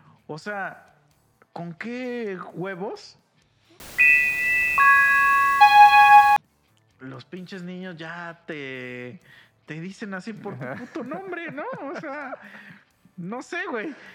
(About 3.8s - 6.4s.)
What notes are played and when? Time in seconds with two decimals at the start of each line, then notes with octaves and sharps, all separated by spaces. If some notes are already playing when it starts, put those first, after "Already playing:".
3.98 B6 D#7 E7
4.78 C#6 G#6
5.61 G#5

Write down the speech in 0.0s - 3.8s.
o sea, ¿con qué huevos